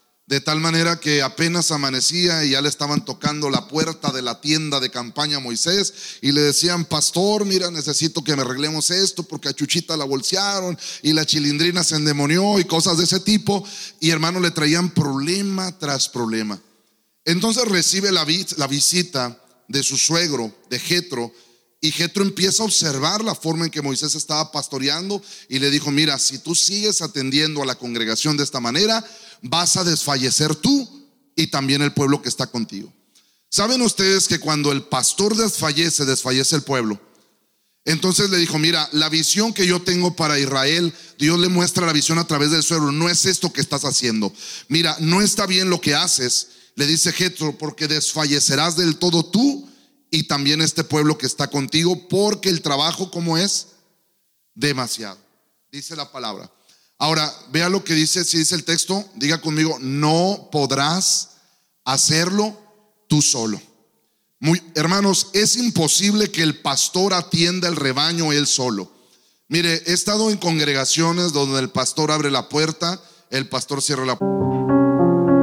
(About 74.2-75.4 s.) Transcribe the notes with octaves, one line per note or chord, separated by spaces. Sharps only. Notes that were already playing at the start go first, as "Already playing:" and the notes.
Already playing: C#3 G3
C3
C#4
F3
C#4